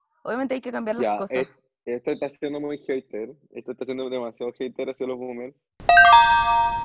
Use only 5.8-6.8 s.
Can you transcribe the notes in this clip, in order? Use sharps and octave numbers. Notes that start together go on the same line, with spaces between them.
F5
G6
D6
A#5